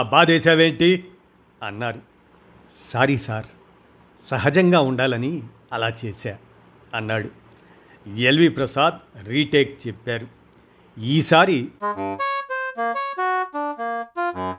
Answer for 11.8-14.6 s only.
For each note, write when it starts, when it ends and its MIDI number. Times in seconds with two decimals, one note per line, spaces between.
11.82 11.91 56
11.96 12.14 43
12.19 12.40 73
12.50 12.69 72
12.77 12.92 58
12.95 13.12 73
13.18 13.42 66
13.54 13.71 62
13.78 14.02 58
14.17 14.29 65
14.34 14.51 42